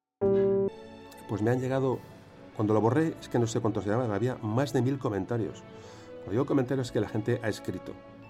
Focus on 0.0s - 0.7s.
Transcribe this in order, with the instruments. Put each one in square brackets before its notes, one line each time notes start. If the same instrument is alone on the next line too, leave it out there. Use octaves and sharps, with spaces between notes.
[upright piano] C2 A#2 G3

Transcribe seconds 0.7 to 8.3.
pues me han llegado, cuando lo borré, es que no sé cuántos llaman, había más de mil comentarios. Cuando digo comentarios es que la gente ha escrito.